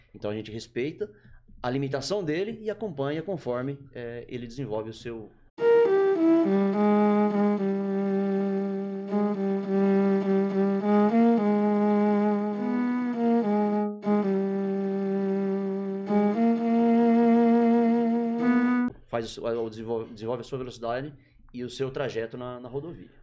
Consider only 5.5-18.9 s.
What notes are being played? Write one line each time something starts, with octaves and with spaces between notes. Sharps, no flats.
A#4
G4
E4
G3
G#3
G#3
G3
G#3
G3
G3
G3
G3
G#3
A#3
G#3
B3
A#3
G#3
G#3
G3
G#3
A#3
A#3
B3